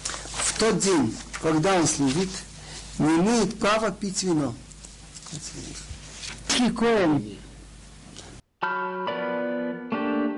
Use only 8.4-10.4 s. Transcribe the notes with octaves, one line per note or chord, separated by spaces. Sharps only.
F#3 A5 B5 F6 G6
F3 B3 A#4 D5 B5
A3 A#3 D4 G4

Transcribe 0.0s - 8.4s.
в тот день, когда он служит, не имеет права пить вино. Если Коэн,